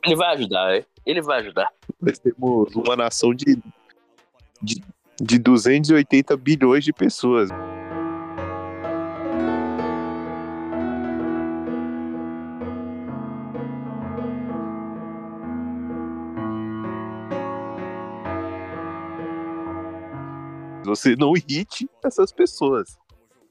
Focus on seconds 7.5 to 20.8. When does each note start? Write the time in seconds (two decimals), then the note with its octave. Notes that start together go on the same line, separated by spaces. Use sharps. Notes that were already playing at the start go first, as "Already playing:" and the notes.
Already playing: F#2 E3 A4
7.91 E3 E4
8.37 F#2 C#4
8.84 E3 E4
9.16 E4
9.25 C#4
9.32 E2 E4
9.40 F#4
9.47 A4
9.78 E3 A4
10.26 E3
10.72 E2 E4
10.80 F#4
10.88 E4
10.96 F#4
11.04 E4
11.12 F#4
11.20 E3 E4
11.27 F#4
11.35 E4
11.67 E3 B3
12.14 E3
12.61 F#2 B3
13.08 C#3 A3
13.54 C#3 B3
13.86 A3
14.02 F#2
14.17 B3
14.49 E3 A3
14.96 E3
15.43 E2
15.90 E3
16.37 A2
16.84 F#3
17.31 F#3 C#4
17.78 F#3
18.25 F#2 E4
18.72 E3
19.19 E3
19.66 F#2
20.13 C#3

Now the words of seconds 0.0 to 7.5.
Ele vai ajudar, é? Ele vai ajudar. Nós temos uma nação de, de, de 280 bilhões de pessoas.